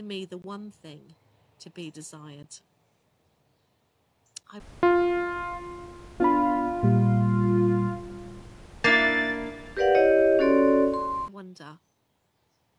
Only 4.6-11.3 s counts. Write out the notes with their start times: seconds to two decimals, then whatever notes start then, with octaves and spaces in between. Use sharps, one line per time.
4.83 F4
6.20 B3 D4 F4 B5
6.83 A#2 G3
8.84 A#3 D4 E4 A6
9.77 G4 A#4 B4 D5 F5 F#5
9.95 E4 G4 C#5 D#5
10.39 C#4 F#4 A4 C#5 D5 C6
10.94 C6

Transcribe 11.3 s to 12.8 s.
wonder.